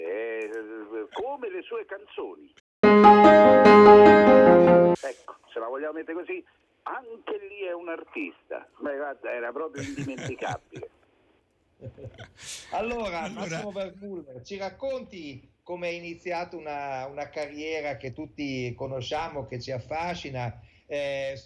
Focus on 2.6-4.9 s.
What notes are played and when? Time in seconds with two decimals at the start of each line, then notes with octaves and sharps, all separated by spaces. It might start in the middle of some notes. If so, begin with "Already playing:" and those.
2.83 G#3
3.04 G#4
3.24 D#4
3.44 C4
3.65 G#3
3.86 G#4
4.06 D#4
4.27 C4
4.46 F3
4.67 F3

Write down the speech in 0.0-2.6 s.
è come le sue canzoni.